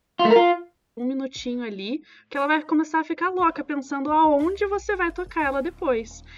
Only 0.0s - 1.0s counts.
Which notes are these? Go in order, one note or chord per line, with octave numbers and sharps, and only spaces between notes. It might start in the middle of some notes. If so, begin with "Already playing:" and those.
F4
A3
A#4
F4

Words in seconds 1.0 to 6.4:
um minutinho ali, que ela vai começar a ficar louca, pensando aonde você vai tocar ela depois.